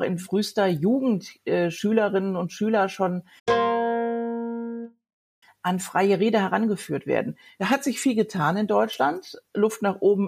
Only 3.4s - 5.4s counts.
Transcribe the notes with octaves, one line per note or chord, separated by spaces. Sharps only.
A#3 C5